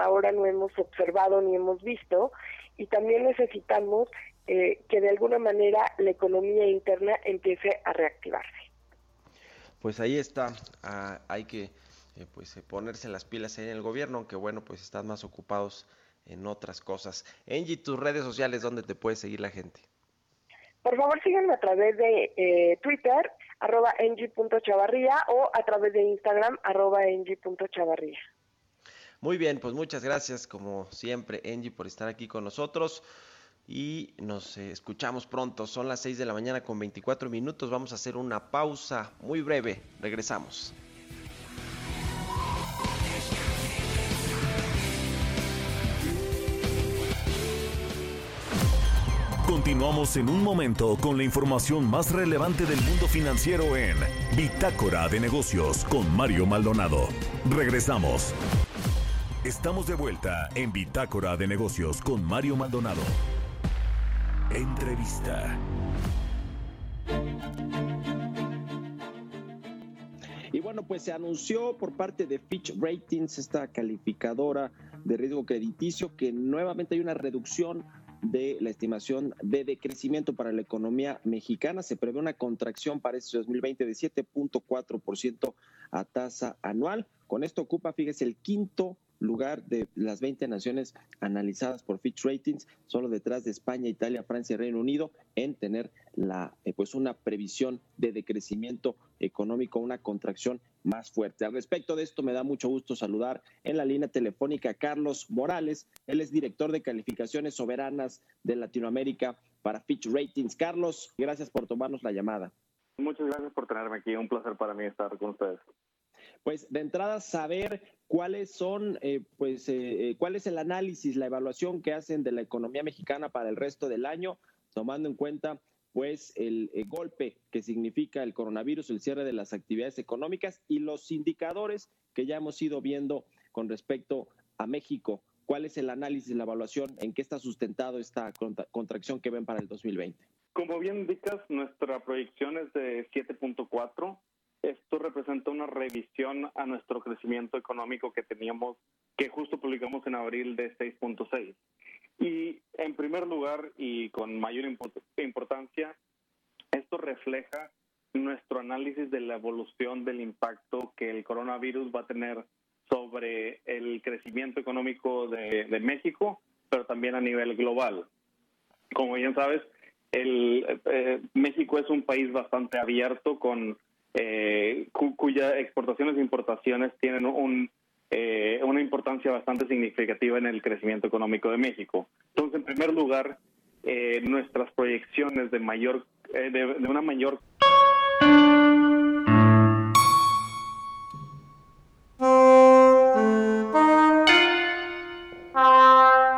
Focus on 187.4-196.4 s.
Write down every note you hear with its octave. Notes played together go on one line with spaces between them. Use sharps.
C#5
D4
A2
C#6
C4
A3
D#4
F4 F#5
C4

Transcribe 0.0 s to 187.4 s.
ahora no hemos observado ni hemos visto, y también necesitamos eh, que de alguna manera la economía interna empiece a reactivarse. Pues ahí está, ah, hay que eh, pues ponerse las pilas en el gobierno, aunque bueno, pues están más ocupados en otras cosas. Angie, tus redes sociales, ¿dónde te puede seguir la gente? Por favor, síganme a través de eh, Twitter, arroba Angie.chavarría o a través de Instagram, arroba Angie.chavarría. Muy bien, pues muchas gracias como siempre, Angie, por estar aquí con nosotros. Y nos eh, escuchamos pronto. Son las 6 de la mañana con 24 minutos. Vamos a hacer una pausa muy breve. Regresamos. Continuamos en un momento con la información más relevante del mundo financiero en Bitácora de Negocios con Mario Maldonado. Regresamos. Estamos de vuelta en Bitácora de Negocios con Mario Maldonado. Entrevista. Y bueno, pues se anunció por parte de Fitch Ratings, esta calificadora de riesgo crediticio, que nuevamente hay una reducción de la estimación de decrecimiento para la economía mexicana. Se prevé una contracción para este 2020 de 7.4% a tasa anual. Con esto ocupa, fíjese, el quinto lugar de las 20 naciones analizadas por Fitch Ratings, solo detrás de España, Italia, Francia y Reino Unido, en tener la, eh, pues una previsión de decrecimiento económico, una contracción más fuerte. Al respecto de esto, me da mucho gusto saludar en la línea telefónica a Carlos Morales. Él es director de calificaciones soberanas de Latinoamérica para Fitch Ratings. Carlos, gracias por tomarnos la llamada. Muchas gracias por tenerme aquí. Un placer para mí estar con ustedes. Pues de entrada saber cuáles son, eh, pues, eh, eh, cuál es el análisis, la evaluación que hacen de la economía mexicana para el resto del año, tomando en cuenta pues el, golpe que significa el coronavirus, el cierre de las actividades económicas y los indicadores que ya hemos ido viendo con respecto a México. ¿Cuál es el análisis, la evaluación? ¿En qué está sustentado esta contracción que ven para el 2020? Como bien indicas, nuestra proyección es de 7.4. Esto representa una revisión a nuestro crecimiento económico que teníamos, que justo publicamos en abril de 6.6. Y en primer lugar, y con mayor importancia, esto refleja nuestro análisis de la evolución del impacto que el coronavirus va a tener sobre el crecimiento económico de, México, pero también a nivel global. Como bien sabes, el, eh, México es un país bastante abierto con eh, cuyas exportaciones e importaciones tienen un, eh, una importancia bastante significativa en el crecimiento económico de México. Entonces, en primer lugar, eh, nuestras proyecciones de mayor de, de, una mayor